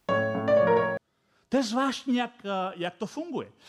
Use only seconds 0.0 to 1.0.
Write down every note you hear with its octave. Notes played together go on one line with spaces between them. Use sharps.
A2 C#5
A2
D5
F3 C#5
A#4
C#5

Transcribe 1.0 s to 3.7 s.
To je zvláštní, jak, eh, jak to funguje.